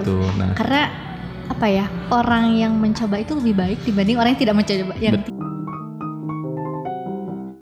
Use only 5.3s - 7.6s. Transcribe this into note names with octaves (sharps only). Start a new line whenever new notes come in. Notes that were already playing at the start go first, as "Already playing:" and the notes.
Already playing: C2
D#3 D#6
E6
D#3
C#6
D#6
A3
D#3 D#6
D#3
C#6
C3
A5
C3 C6
A5
F#3 F#5
C2
C2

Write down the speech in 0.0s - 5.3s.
Betul. Nah, Karena apa ya orang yang mencoba itu lebih baik dibanding orang yang tidak mencoba yang Betul.